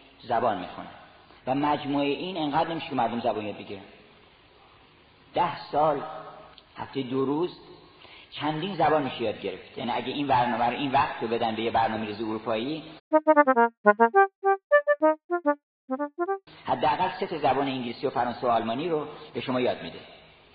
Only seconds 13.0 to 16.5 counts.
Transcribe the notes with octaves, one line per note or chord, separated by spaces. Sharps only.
D#4
D#4
D4
C4
A#3
G#3
A#3
G4
G4
D5
D5
D#4
F4
D4
C4
D4
F4
G4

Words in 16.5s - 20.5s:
حداقل سه زبان انگلیسی و فرانسه و آلمانی رو به شما یاد میده.